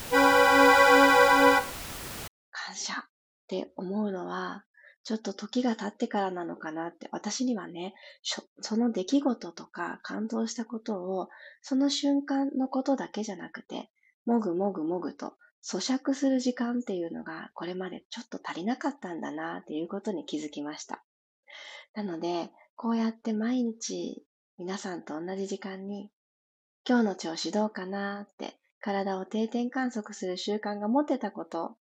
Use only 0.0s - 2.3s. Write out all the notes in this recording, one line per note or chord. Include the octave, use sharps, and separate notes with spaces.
C#4 B4 G5 B5